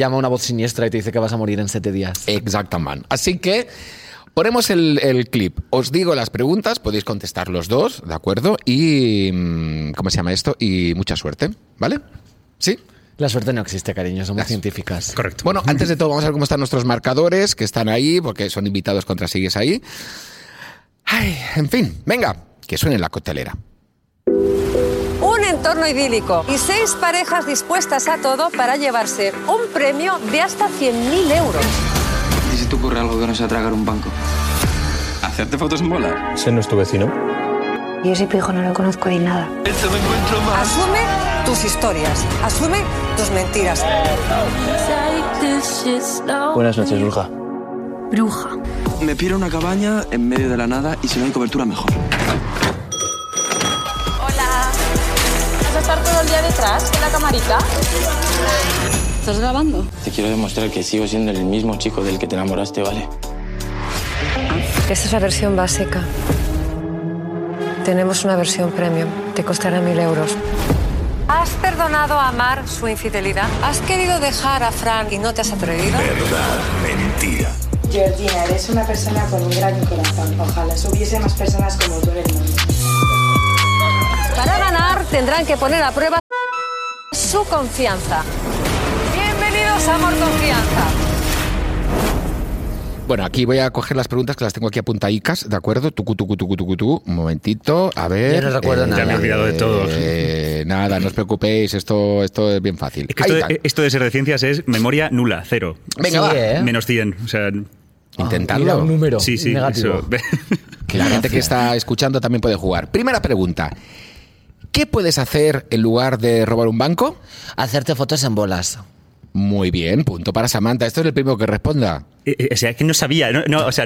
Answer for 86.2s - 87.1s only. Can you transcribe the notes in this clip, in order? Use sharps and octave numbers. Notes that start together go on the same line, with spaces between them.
B4
E6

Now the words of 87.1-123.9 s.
su confianza. Bienvenidos a Amor Confianza. Bueno, aquí voy a coger las preguntas que las tengo aquí apuntadicas, ¿de acuerdo? Tucu, tucu, tucu, tucu, tucu. Un momentito, a ver. Yo no recuerdo nada. Ya me he olvidado de todo. eh, nada, no os preocupéis, esto, esto es bien fácil. Es que esto, de, está. esto de ser de ciencias es memoria nula, cero. Venga, Sí, va. ¿eh? Menos 100. O sea, Intentarlo. Mira, un número sí, sí. negativo. eso. Que la gente que está escuchando también puede jugar. Primera pregunta. ¿Qué puedes hacer en lugar de robar un banco? Hacerte fotos en bolas. Muy bien, punto para Samantha. Esto es el primero que responda. Eh, eh, o sea, que no sabía, no, no, o sea,